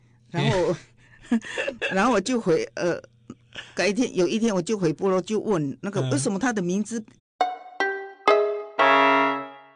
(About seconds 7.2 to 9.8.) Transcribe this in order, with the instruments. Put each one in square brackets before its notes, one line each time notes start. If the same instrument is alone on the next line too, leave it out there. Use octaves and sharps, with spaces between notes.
[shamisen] F#5
G4
G#4 D#5 E5
[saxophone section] C#3 A#4 E5 [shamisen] C#4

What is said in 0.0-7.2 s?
然后，然后我就回呃。改天有一天我就回部落就问那个为什么他的名字